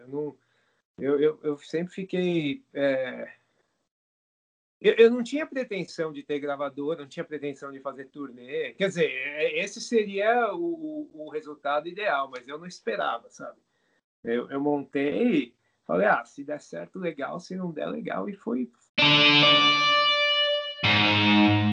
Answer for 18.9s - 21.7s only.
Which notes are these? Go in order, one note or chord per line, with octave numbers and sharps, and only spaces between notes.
D4 A4
D5
G#2